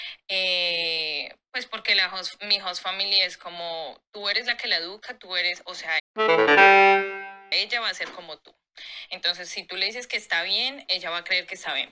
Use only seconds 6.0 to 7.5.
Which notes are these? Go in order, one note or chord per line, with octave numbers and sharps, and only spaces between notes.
A3
E3
A2
D3
G3